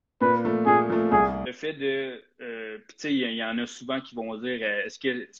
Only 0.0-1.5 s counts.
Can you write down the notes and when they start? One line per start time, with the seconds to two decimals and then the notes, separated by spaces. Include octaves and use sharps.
0.21 A#2 B4
0.45 F3 A3
0.66 A#2 G#4
0.90 F3 A3
1.12 C2 G#4